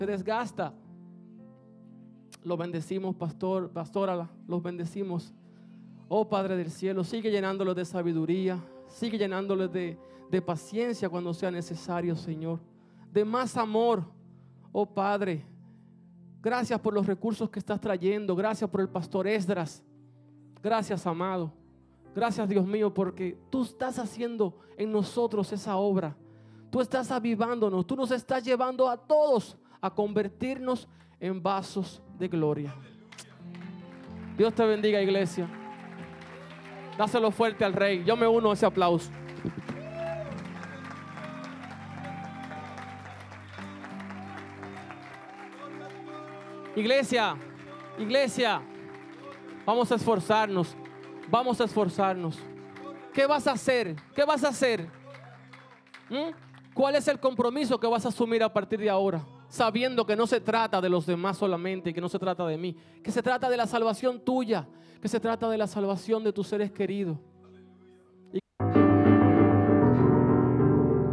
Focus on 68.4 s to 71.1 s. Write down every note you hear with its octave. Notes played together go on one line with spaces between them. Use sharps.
A1
A2 G3 D4
A1
A2 G3 D4
A1
A2 G3 D4
A1
A2 G3 D4
E1
D2 D3 G3
E1
D2 D3 G3
E1
D2 D3 G3
E1
D3 G3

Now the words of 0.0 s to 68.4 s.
desgasta los bendecimos, pastor, pastora, los bendecimos. Oh Padre del cielo, sigue llenándolos de sabiduría, sigue llenándolos de, de paciencia cuando sea necesario, Señor. De más amor, oh Padre. Gracias por los recursos que estás trayendo. Gracias por el pastor Esdras. Gracias, amado. Gracias, Dios mío, porque tú estás haciendo en nosotros esa obra. Tú estás avivándonos. Tú nos estás llevando a todos a convertirnos en vasos de gloria. Dios te bendiga, iglesia. Dáselo fuerte al rey. Yo me uno a ese aplauso. Iglesia, iglesia, vamos a esforzarnos. Vamos a esforzarnos. ¿Qué vas a hacer? ¿Qué vas a hacer? ¿Mm? ¿Cuál es el compromiso que vas a asumir a partir de ahora? sabiendo que no se trata de los demás solamente, que no se trata de mí, que se trata de la salvación tuya, que se trata de la salvación de tus seres queridos y